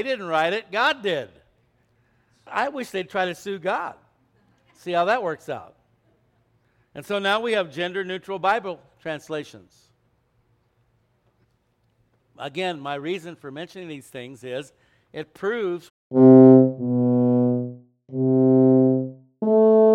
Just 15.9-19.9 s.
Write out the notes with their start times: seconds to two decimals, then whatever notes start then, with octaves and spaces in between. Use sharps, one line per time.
16.14 C3
16.80 B2
18.12 C3
19.43 A3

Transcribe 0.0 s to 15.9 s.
didn't write it, God did. I wish they'd try to sue God. See how that works out. And so now we have gender neutral Bible translations again, my reason for mentioning these things is it proves